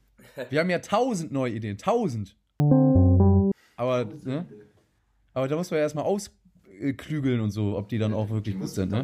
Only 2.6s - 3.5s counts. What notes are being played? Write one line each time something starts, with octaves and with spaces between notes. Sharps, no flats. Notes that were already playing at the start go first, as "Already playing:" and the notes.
Already playing: D3
C4
F#2
G3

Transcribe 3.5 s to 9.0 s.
Aber, ne? Aber da muss man ja erstmal ausklügeln und so, ob die dann auch wirklich Die gut muss, sind, Da ne?